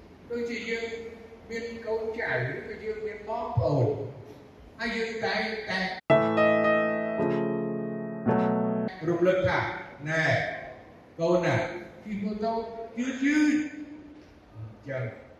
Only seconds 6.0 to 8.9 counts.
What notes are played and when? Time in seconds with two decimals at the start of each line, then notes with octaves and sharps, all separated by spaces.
6.10 A2 E3 A3 E5
6.37 D#5
6.64 D#5
7.18 C#3 F3 A3
8.26 B2 F#3 A3